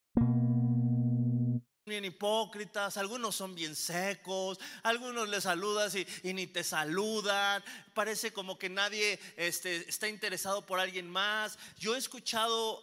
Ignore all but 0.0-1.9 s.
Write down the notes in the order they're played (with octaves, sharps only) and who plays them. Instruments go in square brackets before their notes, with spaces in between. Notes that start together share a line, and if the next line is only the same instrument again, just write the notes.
[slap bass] B2 A#3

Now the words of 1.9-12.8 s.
bien hipócritas, algunos son bien secos, algunos le saludas y, ni te saludan, parece como que nadie este, está interesado por alguien más. Yo he escuchado